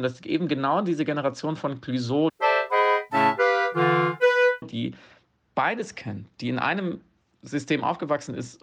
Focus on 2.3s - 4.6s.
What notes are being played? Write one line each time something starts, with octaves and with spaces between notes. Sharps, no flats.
G4 A4 C5 D5 E5 A5
G#4 C5 D#5 F#5 G5 B5
A2 C#3 A3 C#4 E5 A5
G4 B4 F5
D3 E3 F4
B4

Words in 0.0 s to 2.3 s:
dass eben genau diese Generation von Clouseau,